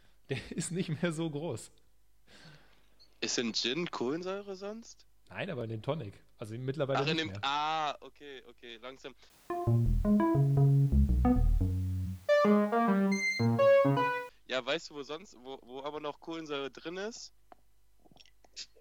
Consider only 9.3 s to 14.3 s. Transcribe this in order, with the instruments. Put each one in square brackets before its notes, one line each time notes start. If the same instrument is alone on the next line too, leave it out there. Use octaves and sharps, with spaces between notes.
[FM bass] F4
A#2
E1
G#3
E4
C#3
C#3
C#2
B1
B3
D#1
F#2
[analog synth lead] D5
G#3
A#3
G3
C7
A#2
C#5
C#3
B4